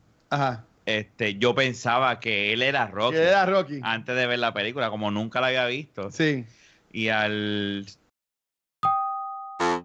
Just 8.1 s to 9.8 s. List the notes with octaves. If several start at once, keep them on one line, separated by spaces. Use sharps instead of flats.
G5 D#6
F2